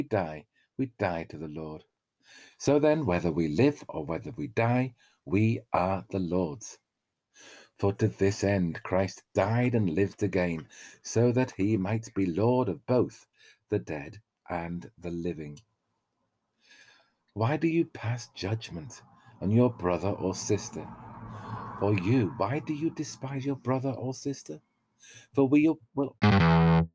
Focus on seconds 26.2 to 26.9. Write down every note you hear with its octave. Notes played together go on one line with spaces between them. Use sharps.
G#2
G2
E2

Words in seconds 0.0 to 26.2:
die, we die to the Lord. So then, whether we live or whether we die, we are the Lord's. For to this end Christ died and lived again, so that he might be Lord of both the dead and the living. Why do you pass judgment on your brother or sister? Or you, why do you despise your brother or sister? For we will